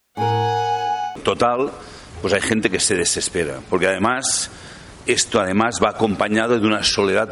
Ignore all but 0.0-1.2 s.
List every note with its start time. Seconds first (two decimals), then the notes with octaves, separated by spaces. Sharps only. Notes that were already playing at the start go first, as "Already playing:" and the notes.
0.17 A2 A#4 F#5 G#5